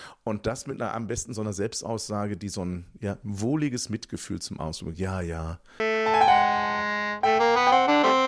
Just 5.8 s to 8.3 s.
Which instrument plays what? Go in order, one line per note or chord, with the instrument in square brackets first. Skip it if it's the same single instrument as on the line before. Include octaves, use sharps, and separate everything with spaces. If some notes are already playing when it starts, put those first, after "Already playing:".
Already playing: [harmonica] A3
[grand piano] A5
G#5
G5
[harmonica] G#3 [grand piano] F#5
[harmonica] A3 [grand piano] G5
[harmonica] A#3
B3
[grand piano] G5
[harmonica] C4 [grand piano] F#5
[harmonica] D3 D4
G3 A3 C4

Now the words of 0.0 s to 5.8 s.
Und das mit einer am besten so einer Selbstaussage, die so ein ja, wohliges Mitgefühl zum Ausdruck. Ja, ja,